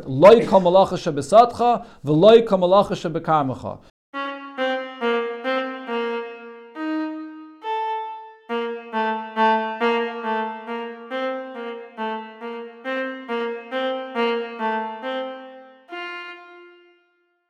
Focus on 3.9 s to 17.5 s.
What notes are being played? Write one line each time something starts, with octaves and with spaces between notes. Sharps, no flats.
C#4
C4
A#3
C4
A#3
D#4
A4
A#3
A3
A3
A#3
A3
A#3
C4
A#3
A3
A#3
C4
A#3
C4
A#3
A3
C4
F4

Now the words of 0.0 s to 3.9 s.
Loi kol malachas shebesatcha, v'loi kol malachas shebekarmecha.